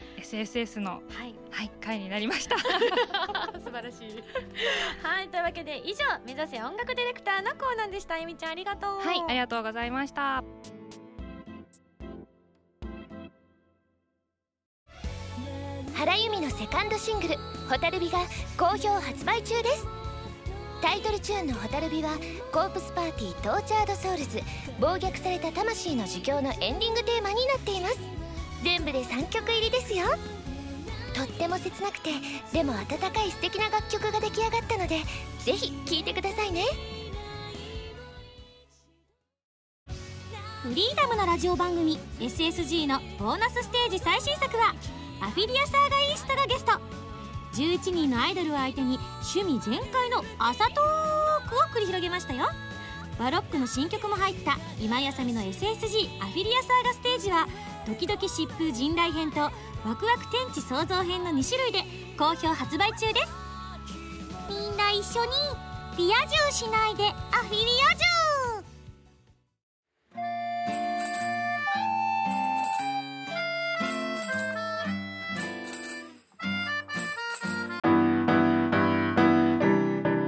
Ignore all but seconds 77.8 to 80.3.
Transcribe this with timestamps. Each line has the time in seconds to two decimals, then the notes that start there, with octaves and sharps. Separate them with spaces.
77.84 G2 E3 B3 E4
78.28 G2 E3 B3 E4
78.72 G2 E3 B3 E4
79.16 G2 E3 B3 E4
79.60 C3 E3 G3 D4
80.05 C3 E3 G3 D4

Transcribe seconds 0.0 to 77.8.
SSS のはいはい回になりました 素晴らしい。はい、というわけで以上目指せ音楽ディレクターのコーナーでした。あゆみちゃんありがとう。はいありがとうございました原由美のセカンドシングル「蛍火」が好評発売中です。タイトルチューンの「蛍火」は コープスパーティー Tortured Souls 暴虐された魂の呪叫のエンディングテーマになっています。全部で3曲入りですよ。とっても切なくてでも温かい素敵な楽曲が出来上がったのでぜひ聴いてくださいね。フリーダムなラジオ番組 SSG のボーナスステージ最新作は アフィリアサーガイーストがゲスト。11人のアイドルを相手に 趣味全開の朝トークを繰り広げましたよ。バロックの新曲も入った今やさみの SSG アフィリアサーガステージは ドキドキ疾風陣雷編とワクワク天地創造編の2種類で 好評発売中です。みんな一緒にリア充しないでアフィリア充